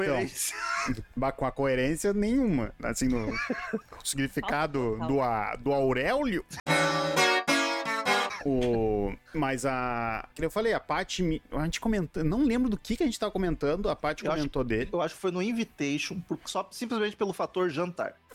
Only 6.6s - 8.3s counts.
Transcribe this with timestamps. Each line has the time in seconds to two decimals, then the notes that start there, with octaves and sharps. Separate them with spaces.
6.67 D#2 E3 D4
7.16 A#3 F#4 A#4
7.48 A#3 C#4 E4
7.85 A3
8.05 G3 A#3 B3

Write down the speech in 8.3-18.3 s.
O, mas a. que Eu falei, a Paty. A gente comentando. Não lembro do que, que a gente tava comentando. A Paty Eu acho- comentou dele. Eu acho que foi no Invitation, por- só simplesmente pelo fator jantar.